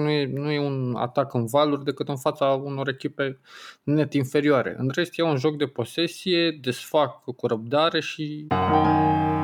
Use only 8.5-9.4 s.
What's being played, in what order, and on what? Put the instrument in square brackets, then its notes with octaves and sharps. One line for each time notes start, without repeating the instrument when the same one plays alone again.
[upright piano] F#2 F#5
F#5
D#3
G5
D#3 G#5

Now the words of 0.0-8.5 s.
nu e, nu e un atac în valuri decât în fața unor echipe net inferioare. În rest e un joc de posesie, desfac cu răbdare și,